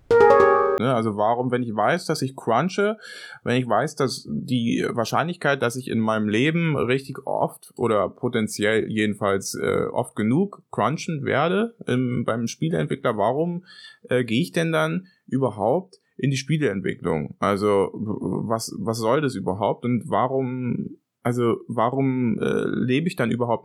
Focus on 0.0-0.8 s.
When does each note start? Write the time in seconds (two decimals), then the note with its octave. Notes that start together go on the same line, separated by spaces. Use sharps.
0.11 A#4
0.21 G#4
0.30 C#5
0.40 G4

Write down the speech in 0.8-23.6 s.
Ne? Also warum, wenn ich weiß, dass ich crunche, wenn ich weiß, dass die Wahrscheinlichkeit, dass ich in meinem Leben richtig oft oder potenziell jedenfalls äh, oft genug crunchen werde im, beim Spieleentwickler, warum äh, gehe ich denn dann überhaupt in die Spieleentwicklung. Also was was soll das überhaupt und warum also warum äh, lebe ich dann überhaupt